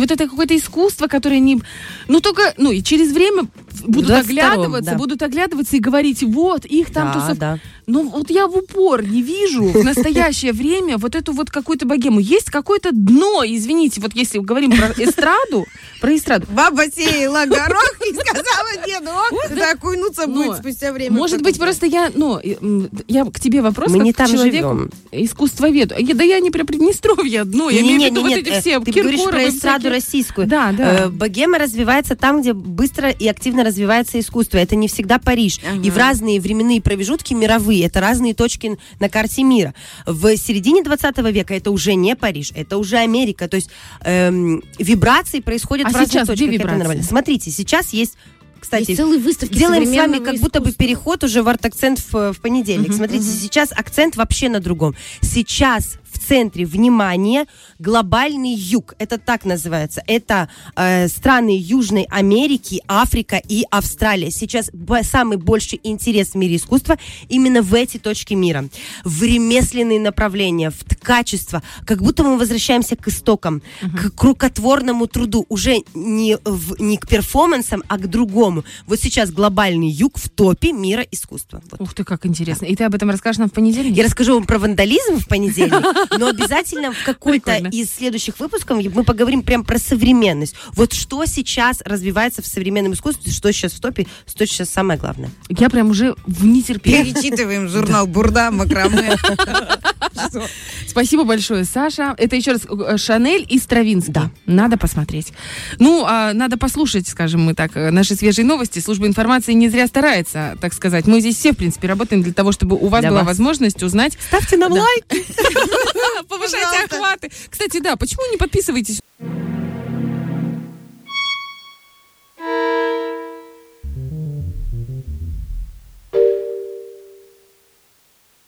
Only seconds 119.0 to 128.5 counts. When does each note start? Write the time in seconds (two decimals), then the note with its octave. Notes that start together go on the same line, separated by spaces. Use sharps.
119.18 F#2 C3 E3 A#3
121.08 C#6
122.41 E4 A#4
123.83 C#2
123.95 C3
124.11 D#3
124.25 D3
124.40 F2
124.53 D1
124.72 A#2
124.88 C3
125.07 D2
125.20 E2
125.32 G#1
125.48 E1
126.13 G4 A#4 D5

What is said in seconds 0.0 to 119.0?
вот это какое-то искусство, которое не... Ну, только, ну, и через время будут 22-м, оглядываться, да. будут оглядываться и говорить, вот, их там Да, тусовка. да. Ну, вот я в упор не вижу в настоящее время вот эту вот какую-то богему. Есть какое-то дно, извините, вот если говорим про эстраду, про эстраду. Баба сеяла горох и сказала деду, о, это окунуться будет спустя время. Может быть, просто я, ну, я к тебе вопрос Мы как не к там человеку, искусствоведу. Да я не про Приднестровье одно, я имею в виду вот эти э, все Ты говоришь про эстраду российскую. Да, да. Э, Богема развивается там, где быстро и активно развивается искусство. Это не всегда Париж. И в разные временные промежутки мировые. Это разные точки на карте мира. В середине 20 века это уже не Париж, это уже Америка. То есть эм, вибрации происходят А в сейчас где точках. Это вибрации? нормально. Смотрите, сейчас есть кстати, Есть целые выставки Делаем с вами как будто бы искусства. переход уже в арт-акцент в, в понедельник. Мгм, Смотрите, мгм. сейчас акцент вообще на другом. Сейчас центре внимания глобальный юг. Это так называется. Это э, страны Южной Америки, Африка и Австралия. Сейчас самый больший интерес в мире искусства именно в эти точки мира. В ремесленные направления, в ткачество. Как будто мы возвращаемся к истокам, к рукотворному труду. Уже не, в- не к перформансам, а к другому. Вот сейчас глобальный юг в топе мира искусства. Вот. Ух ты, как интересно. И ты об этом расскажешь нам в понедельник? Я расскажу вам про вандализм в понедельник, но обязательно в какой-то из следующих выпусков мы поговорим прям про современность. Вот что сейчас развивается в современном искусстве, что сейчас в топе, что сейчас самое главное. Я прям уже в нетерпении. Перечитываем журнал Бурда, Макраме. Спасибо большое, Саша. Это еще раз э, Шанель и Стравинский. Да. Надо посмотреть. Ну, а надо послушать, скажем мы так, э, наши свежие новости. Служба информации не зря старается, так сказать. Мы здесь все, в принципе, работаем для того, чтобы у вас Для была вас. возможность узнать. Ставьте нам Да. лайк. Повышайте охваты. Кстати, да, почему не подписываетесь?